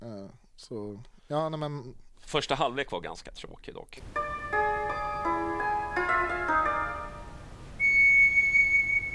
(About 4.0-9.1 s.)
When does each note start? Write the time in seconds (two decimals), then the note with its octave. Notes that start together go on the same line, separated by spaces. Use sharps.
4.16 D5
4.53 G#4
4.89 D6
5.25 E4
5.60 G#5
5.96 F4
6.09 E5
6.29 F5
6.48 D#4
6.65 D5
7.80 C#7